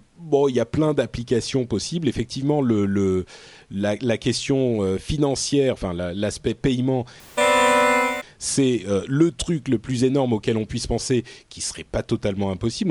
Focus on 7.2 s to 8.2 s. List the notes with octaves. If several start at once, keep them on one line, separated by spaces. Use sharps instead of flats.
B3 C4 D5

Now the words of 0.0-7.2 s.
bon, il y a plein d'applications possibles. Effectivement, la, question euh, financière, enfin l'aspect paiement,